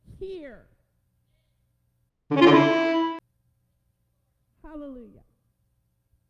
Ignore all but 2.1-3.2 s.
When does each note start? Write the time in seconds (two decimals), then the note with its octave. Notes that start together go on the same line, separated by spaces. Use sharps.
2.31 D3
2.36 C#4
2.41 F4
2.46 D3
2.51 E4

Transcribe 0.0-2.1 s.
here.